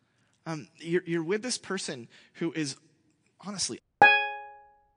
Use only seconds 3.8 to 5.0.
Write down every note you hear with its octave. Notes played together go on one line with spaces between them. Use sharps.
G#5